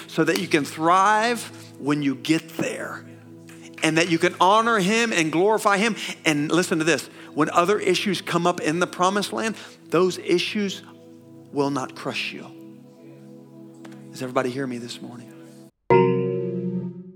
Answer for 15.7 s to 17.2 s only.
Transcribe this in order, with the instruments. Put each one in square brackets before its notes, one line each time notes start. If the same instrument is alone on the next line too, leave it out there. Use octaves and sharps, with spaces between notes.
[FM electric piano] C3 F3 F#3 [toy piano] F#4 [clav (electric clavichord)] A#4